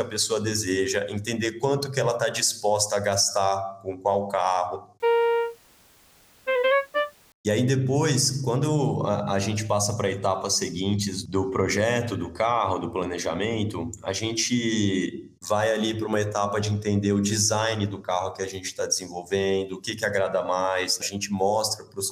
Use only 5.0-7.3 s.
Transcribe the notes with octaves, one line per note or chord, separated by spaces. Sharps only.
A#4
C5
B4
C5
C#5
D5